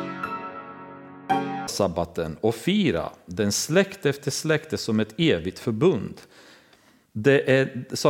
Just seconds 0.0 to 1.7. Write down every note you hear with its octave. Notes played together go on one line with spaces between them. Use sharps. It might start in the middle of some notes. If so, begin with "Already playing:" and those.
Already playing: C#3 F#3 C#4 E4 E6
E6
C#3 F#3 A3 C#4 G5